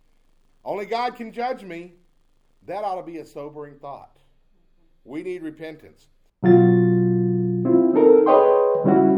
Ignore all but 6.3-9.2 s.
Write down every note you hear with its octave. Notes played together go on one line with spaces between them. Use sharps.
B2 F#3 F4 A6
C4 E4 F4
C4 D#4 A4 A#4
G#4 B4 C#5 D#5 G5 C6
C#3 G3 C#4 E4 F#4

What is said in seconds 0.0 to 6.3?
Only God can judge me. That ought to be a sobering thought. We need repentance.